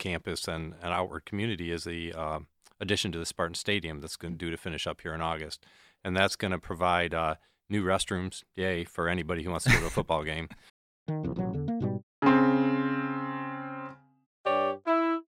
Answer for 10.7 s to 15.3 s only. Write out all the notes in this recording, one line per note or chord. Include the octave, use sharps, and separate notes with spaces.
D#3
F#1 C2 F2
A1 B2 F#3
E2 D3
A#3
G#2 B2 G3
C#3 C4
G2 G4 C#5 D5
E4